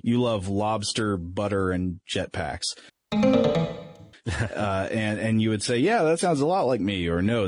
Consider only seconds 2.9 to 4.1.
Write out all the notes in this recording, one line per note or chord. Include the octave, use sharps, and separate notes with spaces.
G#3
C4
A#2
D3
E3